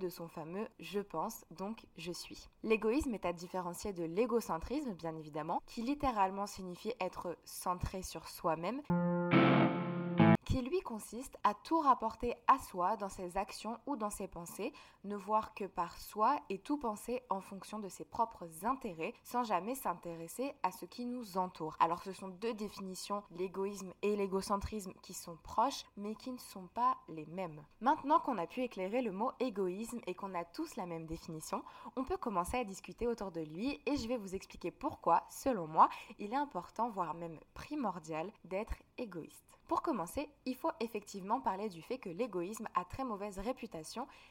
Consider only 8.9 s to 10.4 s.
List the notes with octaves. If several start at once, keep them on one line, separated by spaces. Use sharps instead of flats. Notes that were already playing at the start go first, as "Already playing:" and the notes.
Already playing: F3
C#3 F#3 A3 C4 E4
A2 E3